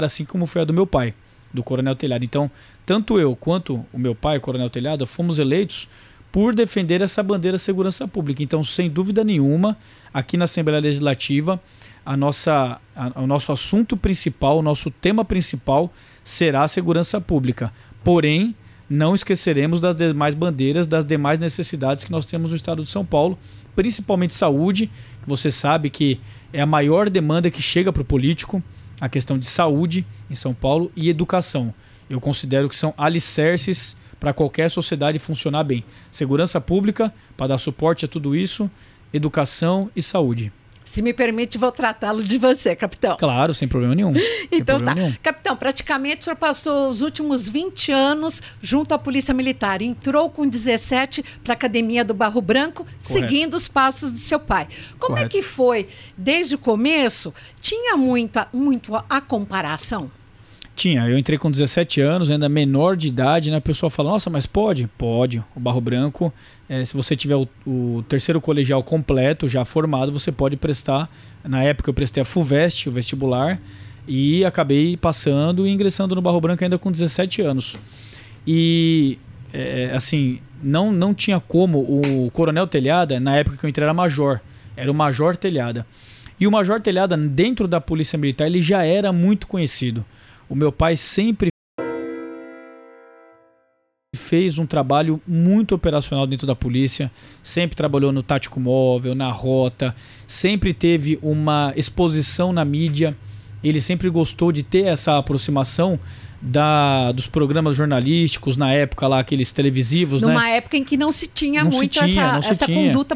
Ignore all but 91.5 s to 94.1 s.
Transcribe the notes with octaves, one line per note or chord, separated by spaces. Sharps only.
C4 E4 A#4